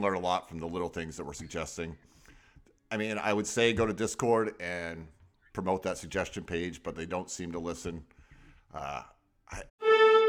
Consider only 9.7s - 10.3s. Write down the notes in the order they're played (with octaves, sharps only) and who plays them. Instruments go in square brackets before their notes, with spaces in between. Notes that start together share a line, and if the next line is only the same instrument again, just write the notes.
[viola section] A4